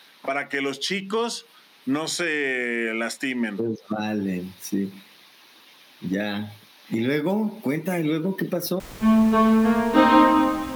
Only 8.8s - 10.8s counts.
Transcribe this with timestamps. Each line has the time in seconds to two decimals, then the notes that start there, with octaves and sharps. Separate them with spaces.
9.02 A3
9.33 A3
9.64 A#3
9.95 C4 D#4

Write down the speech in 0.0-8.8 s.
para que los chicos no se lastimen. Pues vale, sí. Ya, y luego, cuenta, y luego, ¿qué pasó?